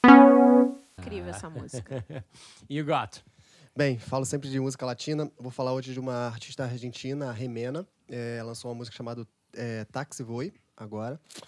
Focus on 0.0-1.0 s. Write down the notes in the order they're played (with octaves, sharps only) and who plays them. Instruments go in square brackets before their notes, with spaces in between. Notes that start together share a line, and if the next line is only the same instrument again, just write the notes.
[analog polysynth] B3 C#4